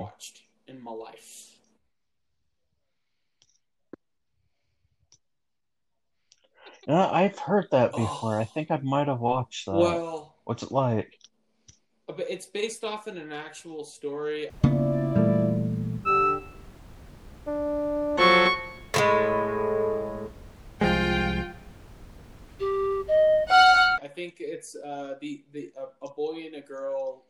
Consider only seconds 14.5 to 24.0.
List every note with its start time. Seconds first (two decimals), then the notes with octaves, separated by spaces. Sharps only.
14.63 C#3 F3 A#3 B3 E4 D5
15.15 A#2 E3 G3 A3
16.06 D3 G4 E6
17.47 D4
18.18 F3 F#3 A4 C#6
18.94 A2 F3 G#3
20.81 C2 F3 G#3 F4 G5
22.60 G4
23.08 D#5
23.50 F#5 F6